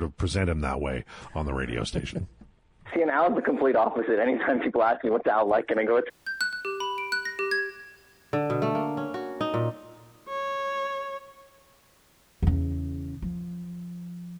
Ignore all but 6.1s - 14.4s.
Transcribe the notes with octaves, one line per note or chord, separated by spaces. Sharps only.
G6
F#6
F#6
G4
B5
D7
F#6
A#6
G4
G#6
D3
B2
A3
A#3
C#4
F#4
D#4
A#2
C#5
E2 C#3
F3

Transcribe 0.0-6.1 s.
of present him that way on the radio station. See, and Al's the complete opposite. Anytime people ask me what's Al like, and I go, "It's